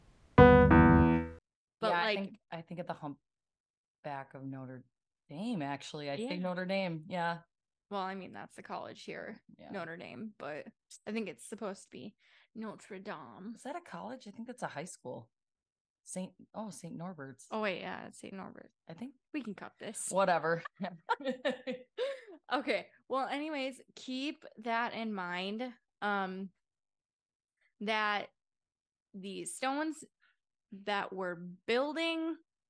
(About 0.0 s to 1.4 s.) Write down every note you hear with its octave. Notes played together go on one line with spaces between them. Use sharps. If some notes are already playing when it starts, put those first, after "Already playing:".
G1 D#2 G3 B3
E2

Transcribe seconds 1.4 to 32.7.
But yeah, like I think I think at the humpback of Notre Dame, actually. I Yeah. think Notre Dame. Yeah. well, I mean that's the college here, Yeah. Notre Dame, but I think it's supposed to be Notre Dame. Is that a college? I think that's a high school. Saint oh, Saint Norbert's. Oh wait, yeah, St. Norbert. I think We can cut this. whatever. okay. Well, anyways, keep that in mind. Um that the stones that were building